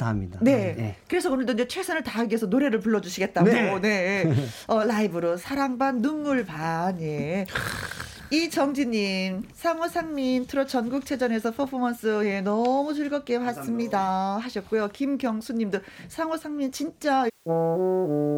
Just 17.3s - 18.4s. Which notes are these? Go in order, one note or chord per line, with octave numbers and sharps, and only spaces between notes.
E3
F#3
D3